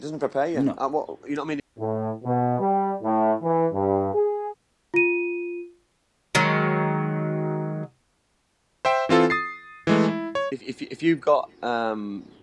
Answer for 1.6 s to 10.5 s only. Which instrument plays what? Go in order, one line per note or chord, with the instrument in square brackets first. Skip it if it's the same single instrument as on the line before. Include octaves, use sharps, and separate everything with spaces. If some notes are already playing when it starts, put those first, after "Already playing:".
[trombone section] A2
B2
G3
A2
E3
G2
G#4
[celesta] F4 D#7
[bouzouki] D#3 F#3 G#3
[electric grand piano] C5 E5 G5
E3 C4 F4 A4
D#6 A6 C7
E3 G#3 A3
E4
C#5